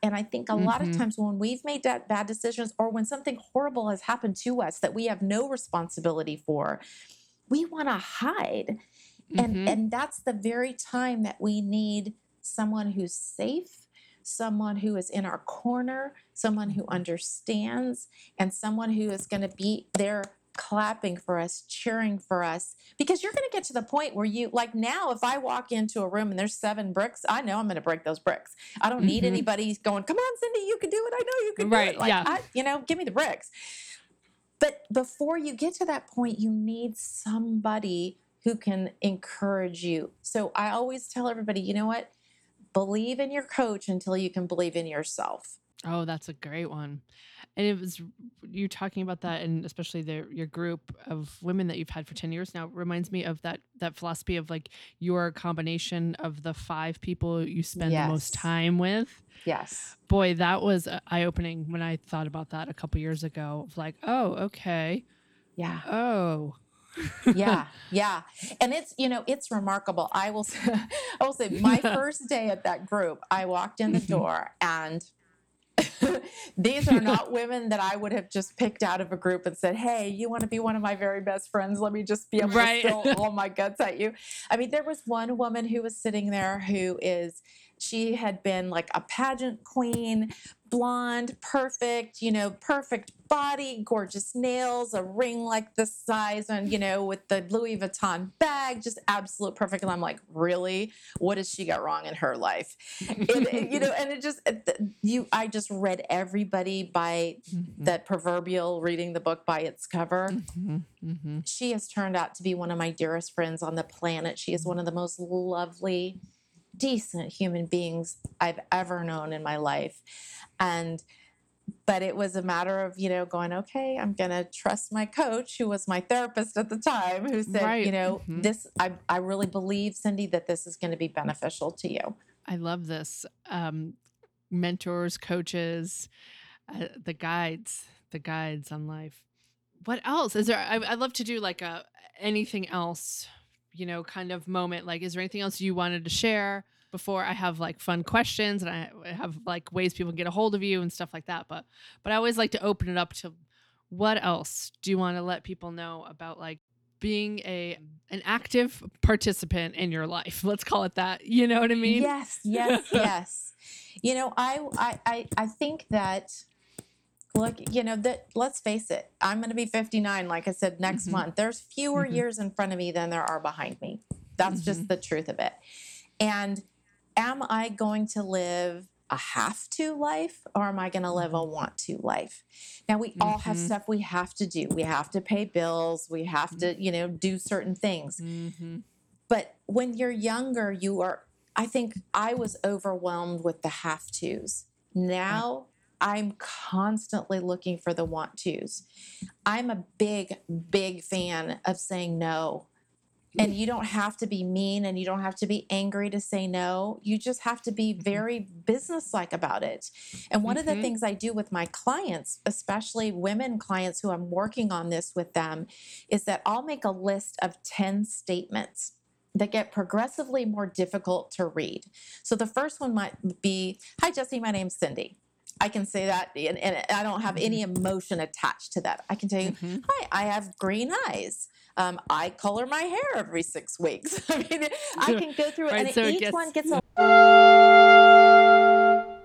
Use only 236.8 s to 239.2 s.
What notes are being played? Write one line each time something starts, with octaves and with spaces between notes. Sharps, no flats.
A3 G4 F5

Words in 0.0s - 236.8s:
And I think a lot of mm-hmm. times when we've made bad decisions or when something horrible has happened to us that we have no responsibility for, we want to hide. And mm-hmm. and that's the very time that we need someone who's safe, someone who is in our corner, someone who understands, and someone who is going to be there clapping for us, cheering for us. Because you're going to get to the point where you, like now, if I walk into a room and there's seven bricks, I know I'm going to break those bricks. I don't need mm-hmm. anybody going, come on, Cindy, you can do it. I know you can do Right, it. Like, yeah. I, you know, give me the bricks. But before you get to that point, you need somebody who can encourage you. So I always tell everybody, you know what? Believe in your coach until you can believe in yourself. Oh, that's a great one. And it was you talking about that, and especially the your group of women that you've had for ten years now reminds me of that that philosophy of like your combination of the five people you spend the most time with. Yes. Boy, that was uh, eye opening when I thought about that a couple years ago. Of like, oh, okay, Yeah. oh, yeah yeah and it's you know it's remarkable i will say, i will say my first day at that group i walked in the mm-hmm. door and these are not women that i would have just picked out of a group and said hey you want to be one of my very best friends let me just be able Right. to spill all my guts at you i mean there was one woman who was sitting there who is she had been like a pageant queen blonde perfect you know perfect body gorgeous nails a ring like this size and you know with the louis vuitton bag just absolute perfect. And i'm like really? What has she got wrong in her life? You know and it just, you, i just read everybody by mm-hmm. that proverbial reading the book by its cover. Mm-hmm. Mm-hmm. She has turned out to be one of my dearest friends on the planet. She is one of the most lovely decent human beings I've ever known in my life. And but it was a matter of, you know, going, okay, I'm going to trust my coach, who was my therapist at the time, who said, Right. you know, this, I, I really believe, Cindy, that this is going to be beneficial to you. I love this. Um, mentors, coaches, uh, the guides, the guides on life. What else is there? I, I'd love to do like a anything else, you know, kind of moment. Like, is there anything else you wanted to share before I have like fun questions and I have like ways people can get a hold of you and stuff like that? But but I always like to open it up to what else do you want to let people know about like being a an active participant in your life? Let's call it that. You know what I mean? Yes, yes, yes. You know, I, I, I, I think that. Look, you know that. Let's face it. I'm going to be 59, like I said, next mm-hmm. month. There's fewer mm-hmm. years in front of me than there are behind me. That's just mm-hmm. the truth of it. And am I going to live a have to life or am I going to live a want to life? Now, we all have stuff we have to do. We have to pay bills. We have to, you know, do certain things. But when you're younger, you are, I think I was overwhelmed with the have tos. Now I'm constantly looking for the want tos. I'm a big, big fan of saying no. And you don't have to be mean and you don't have to be angry to say no. You just have to be very businesslike about it. And one of the mm-hmm. things I do with my clients, especially women clients who I'm working on this with them, is that I'll make a list of 10 statements that get progressively more difficult to read. So the first one might be Hi, Jesse, my name's Cindy. I can say that, and, and I don't have any mm-hmm. emotion attached to that. I can tell you, mm-hmm. Hi, I have green eyes. Um, I color my hair every six weeks. I mean, I can go through it, Right, and so each gets- one gets a